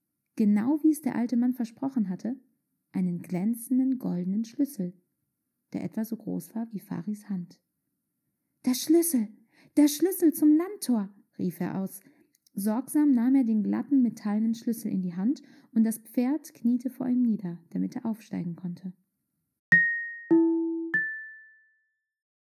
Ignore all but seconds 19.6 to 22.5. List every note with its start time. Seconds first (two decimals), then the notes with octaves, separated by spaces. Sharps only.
19.72 A#6
20.31 E4
20.94 A6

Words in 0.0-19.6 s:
genau wie es der alte Mann versprochen hatte, einen glänzenden goldenen Schlüssel, der etwa so groß war wie Faris Hand. Der Schlüssel, der Schlüssel zum Landtor, rief er aus. Sorgsam nahm er den glatten metallenen Schlüssel in die Hand, und das Pferd kniete vor ihm nieder, damit er aufsteigen konnte.